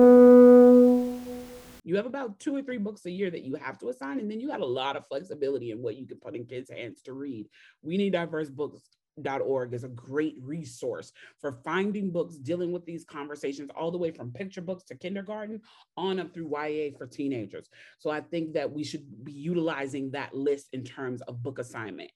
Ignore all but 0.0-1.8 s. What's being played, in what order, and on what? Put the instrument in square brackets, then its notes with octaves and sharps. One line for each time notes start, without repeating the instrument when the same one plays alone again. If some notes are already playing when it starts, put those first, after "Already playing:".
Already playing: [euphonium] B3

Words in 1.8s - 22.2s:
You have about two or three books a year that you have to assign, and then you got a lot of flexibility in what you can put in kids' hands to read. We need diverse books org is a great resource for finding books dealing with these conversations all the way from picture books to kindergarten on up through YA for teenagers. So I think that we should be utilizing that list in terms of book assignment